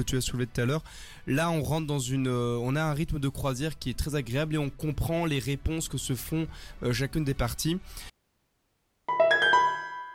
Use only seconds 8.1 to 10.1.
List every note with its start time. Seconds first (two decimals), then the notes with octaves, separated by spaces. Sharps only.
9.09 B5
9.20 E5
9.31 G#6
9.42 G6
9.53 B5